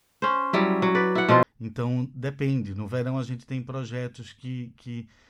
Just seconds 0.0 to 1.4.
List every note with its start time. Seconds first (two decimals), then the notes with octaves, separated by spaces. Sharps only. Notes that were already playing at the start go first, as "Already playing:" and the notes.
0.22 C#4 C5
0.53 F#3 G3 E4
0.82 F#3
0.95 B4 D5
1.15 E4 F#5
1.29 B2 F3 C4 F4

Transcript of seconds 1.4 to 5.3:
então, depende. No verão, a gente tem projetos que, que